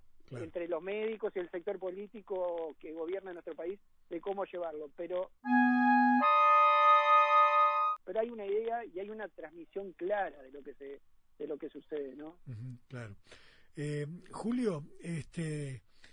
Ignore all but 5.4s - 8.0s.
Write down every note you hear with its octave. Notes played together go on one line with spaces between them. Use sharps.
B3 G#5
D5 A5 B5 C6 D#6